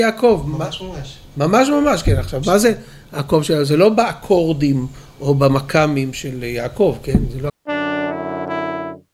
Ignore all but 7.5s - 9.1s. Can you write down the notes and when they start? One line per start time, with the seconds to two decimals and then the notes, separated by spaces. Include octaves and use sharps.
7.66 F#2 D3 D4
8.08 E4
8.47 E4